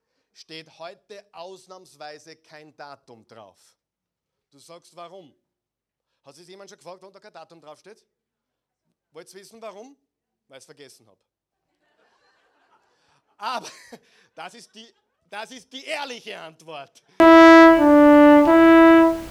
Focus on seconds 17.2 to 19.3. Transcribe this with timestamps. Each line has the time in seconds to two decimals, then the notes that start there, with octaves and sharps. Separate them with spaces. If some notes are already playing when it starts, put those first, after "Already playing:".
Already playing: E4
17.80 D4
18.47 E4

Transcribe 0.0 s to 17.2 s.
steht heute ausnahmsweise kein Datum drauf. Du sagst, warum? Hat sich jemand schon gefragt, warum da kein Datum drauf steht? Wollt ihr wissen, warum? Weil ich es vergessen habe. Aber das ist, die, das ist die ehrliche Antwort.